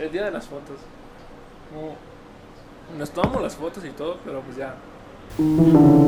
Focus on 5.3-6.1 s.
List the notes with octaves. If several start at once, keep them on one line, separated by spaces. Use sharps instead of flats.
D#3
E3
D#3
D3
C#3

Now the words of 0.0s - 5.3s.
el día de las fotos. No, Nos tomamos las fotos y todo, pero pues ya